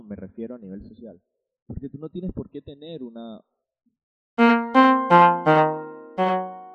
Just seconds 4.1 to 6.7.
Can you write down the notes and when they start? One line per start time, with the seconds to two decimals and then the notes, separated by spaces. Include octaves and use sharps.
4.39 A#3
4.75 C4
5.11 F3
5.47 D#3
6.18 F#3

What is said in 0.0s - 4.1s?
Me refiero a nivel social. Porque tú no tienes por qué tener una,